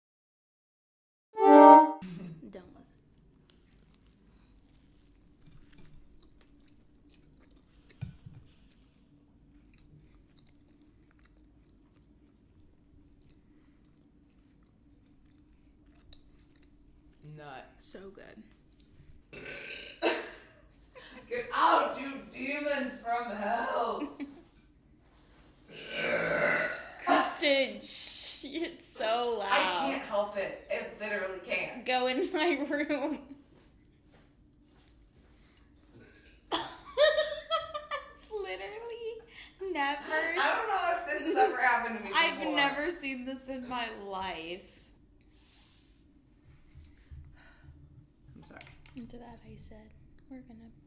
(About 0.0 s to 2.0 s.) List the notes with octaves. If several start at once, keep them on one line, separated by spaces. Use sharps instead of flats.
D4 D#4 G4 A4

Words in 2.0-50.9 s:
Don't listen. So good. Get out, you demons from hell! Kristen, shh, it's so loud. I can't help it. It literally can't. Go in my room. Literally never. I don't know if this has ever happened to me before. I've never seen this in my life. I'm sorry. And to that, I said, "We're gonna